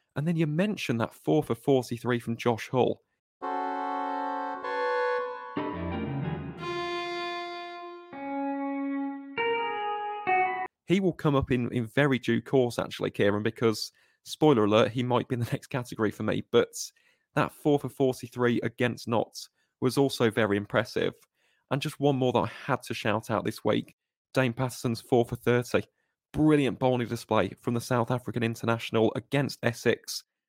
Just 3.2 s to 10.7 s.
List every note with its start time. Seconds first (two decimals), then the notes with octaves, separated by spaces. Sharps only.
3.42 C#4 F#4 A4 C5
4.63 B4 C#5 A5 C6 C#6
5.57 D4 G4 A4 D#5 B5
5.73 F2 D4 E4
5.92 E2 A3 C#4 F4 A#4 G5
6.06 C#3
6.22 E2 D#3 F3 G3 F#4 G#4
6.60 F4
8.13 C#4
9.38 A#4
9.56 G#4
10.27 F#4
10.45 B5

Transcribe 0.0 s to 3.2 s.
And then you mentioned that 4 for 43 from Josh Hull.